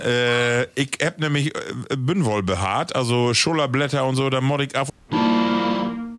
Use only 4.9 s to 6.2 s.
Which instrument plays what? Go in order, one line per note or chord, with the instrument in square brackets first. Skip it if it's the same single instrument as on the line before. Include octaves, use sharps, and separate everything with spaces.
[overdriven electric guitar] F3 G3 [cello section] A#3 [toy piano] D#4 [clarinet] E4